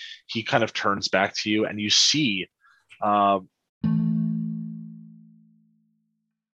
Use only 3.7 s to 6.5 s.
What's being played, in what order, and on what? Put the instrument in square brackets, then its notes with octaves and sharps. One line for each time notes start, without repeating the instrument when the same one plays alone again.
[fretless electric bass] E3 A3